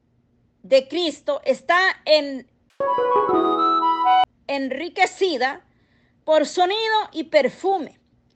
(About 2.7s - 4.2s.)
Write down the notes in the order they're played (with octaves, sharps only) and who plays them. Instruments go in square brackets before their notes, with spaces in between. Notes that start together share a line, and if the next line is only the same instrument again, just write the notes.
[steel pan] C#5
[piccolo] B5
[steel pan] B4
[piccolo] C#6
[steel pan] G#4
[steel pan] F#4 [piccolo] E6
[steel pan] E4 [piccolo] D#6
[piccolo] E6
B5
F#5